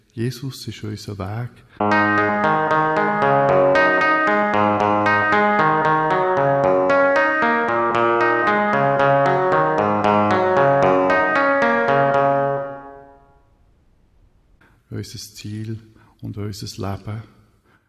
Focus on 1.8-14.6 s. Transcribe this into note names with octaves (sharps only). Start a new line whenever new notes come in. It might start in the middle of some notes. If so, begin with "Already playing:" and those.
Already playing: G#2
D#4
G#3
D#3
D#3
G#3
C#3
F#2
D#4
D#4
G#3
G#2
G#2
D#4
G#3
D#3
D#3
F#3
C#3
F#2
C#4
D#4
A#3
A#2
A#2
D#4
G#3
C#3
C#3
F#3
D#3
G#2
G#2
F#3
C#3
F#2
D#4
C#4
A#3
C#3
C#3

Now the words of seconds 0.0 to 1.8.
Jesus ist unser Weg,